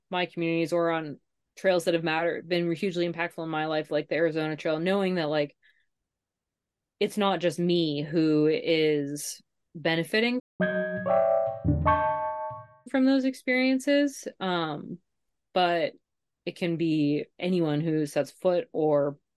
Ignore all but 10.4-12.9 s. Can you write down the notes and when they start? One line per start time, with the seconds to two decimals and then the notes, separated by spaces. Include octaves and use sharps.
10.60 F#3 D#5 G6 G#6
11.06 C#5 D5 E5 G5
11.65 E2 G#2 D3 D4
11.86 D#5 A5 C#6 G6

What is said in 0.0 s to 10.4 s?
my communities or on trails that have mattered been hugely impactful in my life like the arizona trail knowing that like it's not just me who is benefiting